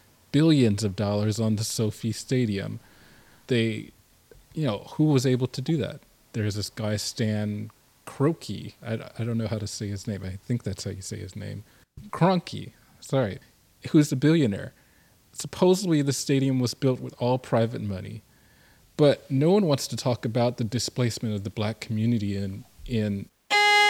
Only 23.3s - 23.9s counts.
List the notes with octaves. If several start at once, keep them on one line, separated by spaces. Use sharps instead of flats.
G#4